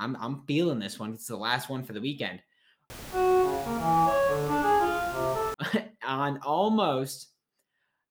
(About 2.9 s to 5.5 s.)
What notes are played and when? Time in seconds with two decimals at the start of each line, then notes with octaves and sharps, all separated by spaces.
3.14 F#4
3.44 C#3
3.66 A#3
3.79 E3
4.07 C#5
4.29 D3
4.49 D4
4.64 G#4
4.81 F4
5.11 C3
5.35 A4